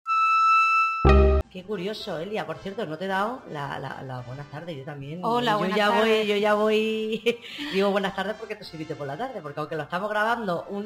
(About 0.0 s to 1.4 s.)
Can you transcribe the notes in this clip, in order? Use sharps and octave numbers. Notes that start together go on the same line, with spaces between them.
E6
C#2 G4 D#5